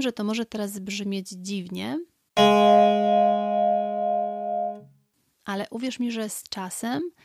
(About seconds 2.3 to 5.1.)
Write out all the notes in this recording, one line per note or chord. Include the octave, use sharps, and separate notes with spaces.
G#3 D#5 F5